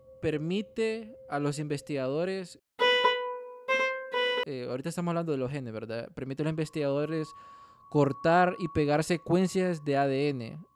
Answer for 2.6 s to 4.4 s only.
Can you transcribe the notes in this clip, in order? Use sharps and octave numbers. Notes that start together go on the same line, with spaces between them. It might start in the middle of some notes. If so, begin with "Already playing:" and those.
B4
C5
B4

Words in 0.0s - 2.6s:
permite a los investigadores.